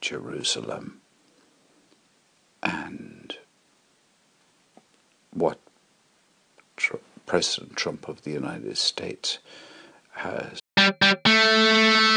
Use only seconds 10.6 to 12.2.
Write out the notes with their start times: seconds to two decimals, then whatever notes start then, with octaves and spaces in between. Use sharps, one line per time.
10.78 G3
11.02 G3
11.26 A3